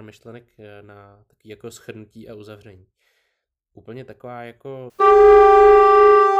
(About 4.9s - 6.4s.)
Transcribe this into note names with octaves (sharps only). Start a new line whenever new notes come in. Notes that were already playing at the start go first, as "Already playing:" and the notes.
G4 G#4